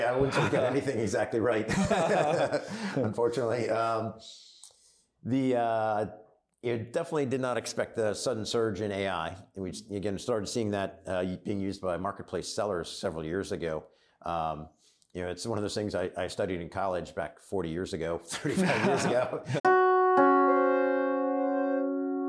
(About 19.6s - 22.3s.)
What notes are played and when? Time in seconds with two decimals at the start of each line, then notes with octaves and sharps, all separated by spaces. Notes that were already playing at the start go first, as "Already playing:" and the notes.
19.65 F#4
20.17 C#4
20.48 C5